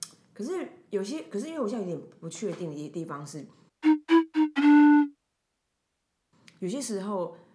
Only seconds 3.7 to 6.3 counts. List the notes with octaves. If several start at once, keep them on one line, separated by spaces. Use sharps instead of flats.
D#4
E4
D#4
C#4
D4